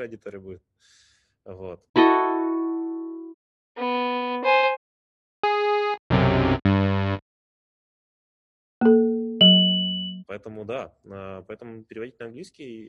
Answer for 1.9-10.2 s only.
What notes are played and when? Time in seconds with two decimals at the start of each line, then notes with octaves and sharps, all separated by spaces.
1.96 E4 F#4 A4 D#5
3.77 B3
4.44 C5 G#5
5.43 G#4
6.10 B1 F#2 C3
6.65 G2
8.81 A#3 A4
9.41 F#3 F#7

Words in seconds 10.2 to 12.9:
поэтому да, а, поэтому переводить на английский,